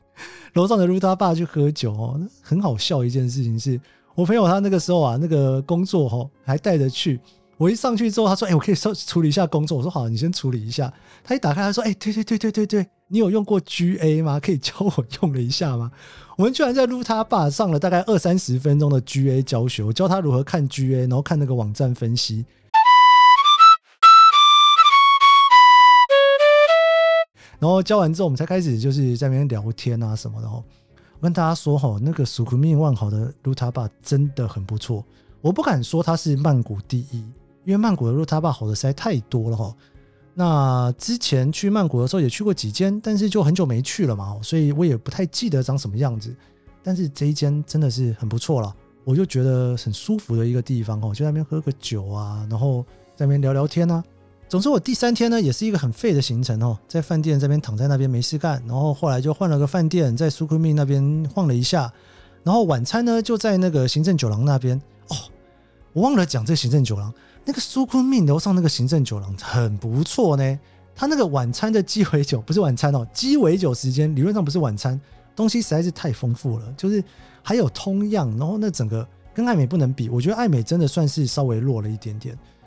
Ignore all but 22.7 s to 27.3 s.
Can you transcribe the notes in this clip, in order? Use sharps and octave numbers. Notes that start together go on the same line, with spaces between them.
A5
B5
C#6
D6
E6
E6
D6
E6
D6
C#6
C#6
B5
C#5
D5
E5